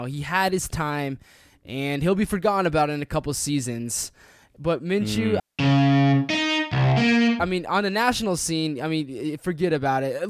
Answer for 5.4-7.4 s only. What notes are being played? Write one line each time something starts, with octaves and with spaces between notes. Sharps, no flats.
C#3
D#4
C2
A#3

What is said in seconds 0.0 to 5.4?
He had his time, and he'll be forgotten about in a couple seasons. But Minshew, Mm.